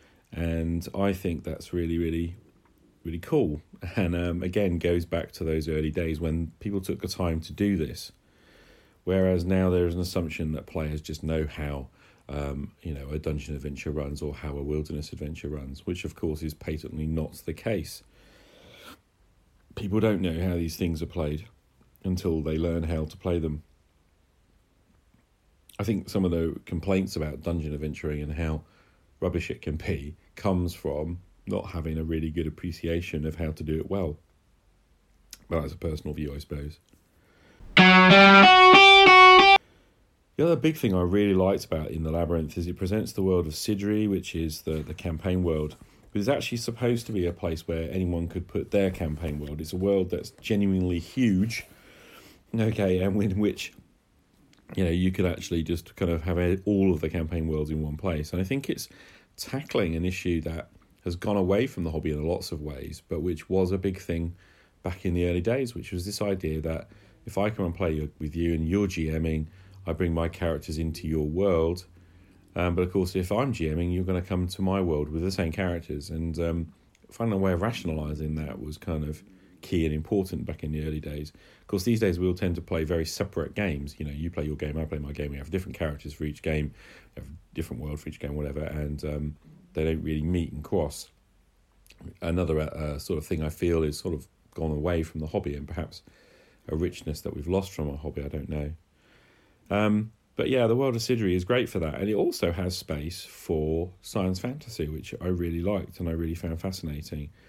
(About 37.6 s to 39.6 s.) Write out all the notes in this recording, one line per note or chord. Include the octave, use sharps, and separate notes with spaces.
F#3
G3
F#4
G4
F#4
G4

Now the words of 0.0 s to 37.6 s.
And I think that's really, really, really cool. And um, again, goes back to those early days when people took the time to do this. Whereas now there is an assumption that players just know how um, you know, a dungeon adventure runs or how a wilderness adventure runs, which of course is patently not the case. People don't know how these things are played until they learn how to play them. I think some of the complaints about dungeon adventuring and how rubbish it can be comes from not having a really good appreciation of how to do it well. But that's a personal view, I suppose.